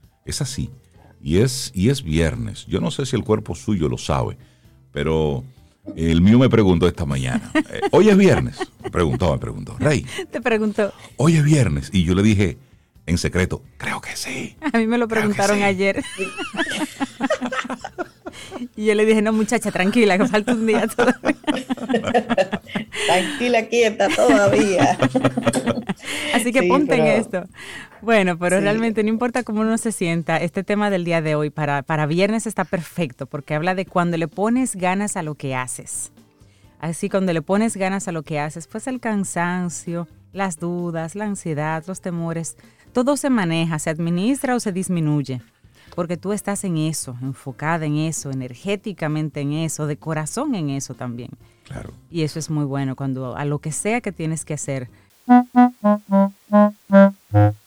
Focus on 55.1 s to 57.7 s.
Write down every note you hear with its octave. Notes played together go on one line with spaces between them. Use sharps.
B3
B3
G#3
G3
G#3
G3
G#2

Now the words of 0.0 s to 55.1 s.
Es así. Y es, y es viernes. Yo no sé si el cuerpo suyo lo sabe, pero el mío me preguntó esta mañana. Eh, hoy es viernes. Me preguntó, me preguntó. Rey. Te preguntó. Hoy es viernes. Y yo le dije en secreto, creo que sí. A mí me lo preguntaron ayer. Y yo le dije, no muchacha, tranquila, que falta un día todavía. tranquila, quieta todavía. Así que ponte en esto. Bueno, pero realmente no importa cómo uno se sienta, este tema del día de hoy para, para viernes está perfecto porque habla de cuando le pones ganas a lo que haces. Así cuando le pones ganas a lo que haces, pues el cansancio, las dudas, la ansiedad, los temores, todo se maneja, se administra o se disminuye porque tú estás en eso, enfocada en eso, energéticamente en eso, de corazón en eso también. Claro. Y eso es muy bueno cuando a lo que sea que tienes que hacer